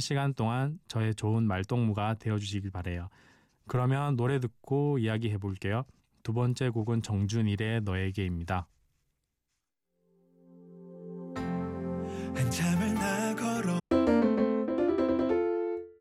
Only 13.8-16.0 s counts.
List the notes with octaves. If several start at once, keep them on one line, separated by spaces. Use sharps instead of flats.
C4 E4
A#3 D4
A3 C4
A3 C4
C4 E4
D4 F4
E4 G4
C4 E4
C4 E4
C4 E4
F4 A4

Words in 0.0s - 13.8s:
시간 동안 저의 좋은 말동무가 되어 주시길 바래요. 그러면 노래 듣고 이야기해 볼게요. 두 번째 곡은 정준일의 너에게입니다.